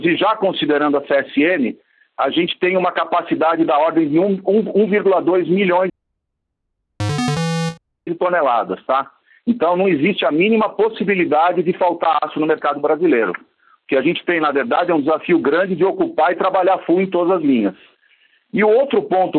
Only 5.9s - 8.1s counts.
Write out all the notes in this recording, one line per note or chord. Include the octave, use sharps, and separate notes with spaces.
G#2
D3
B3
D3
E3